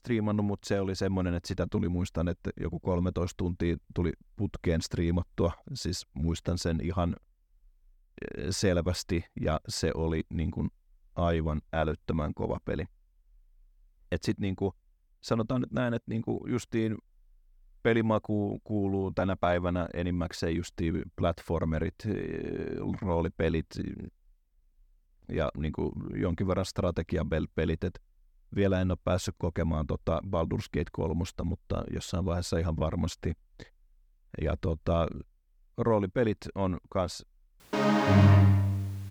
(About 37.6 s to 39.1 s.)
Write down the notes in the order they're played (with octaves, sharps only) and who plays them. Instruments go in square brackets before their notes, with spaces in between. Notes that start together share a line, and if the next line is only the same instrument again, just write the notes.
[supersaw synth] C#3 G#3 D#4
[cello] G2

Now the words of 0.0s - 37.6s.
striimannut, mutta se oli semmoinen, että sitä tuli, muistan, että joku 13 tuntia tuli putkeen striimattua. Siis muistan sen ihan eh, selvästi ja se oli niin kuin aivan älyttömän kova peli. Et sit niin kuin, sanotaan nyt näin, että niin kuin justiin pelimaku kuuluu tänä päivänä enimmäkseen justiin platformerit, eh, roolipelit ja niin kuin jonkin verran strategiapelit. Et vielä en ole päässyt kokemaan tota Baldur's Gate 3, mutta jossain vaiheessa ihan varmasti. Ja tota, roolipelit on myös